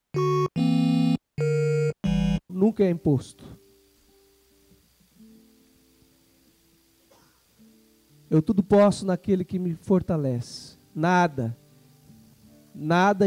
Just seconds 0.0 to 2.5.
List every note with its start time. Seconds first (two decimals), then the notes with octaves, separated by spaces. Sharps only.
0.14 D3 F#4 C#6
0.56 E3 A#3 C4
1.38 D3 A#4
2.04 G1 E3 G3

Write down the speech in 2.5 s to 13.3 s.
nunca é imposto. Eu tudo posso naquele que me fortalece. Nada, nada